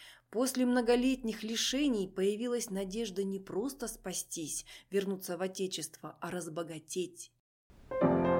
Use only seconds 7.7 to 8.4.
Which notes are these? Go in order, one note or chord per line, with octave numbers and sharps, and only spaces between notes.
C5
F1 F2 C3 F3 D5
C5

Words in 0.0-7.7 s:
После многолетних лишений появилась надежда не просто спастись, вернуться в Отечество, а разбогатеть.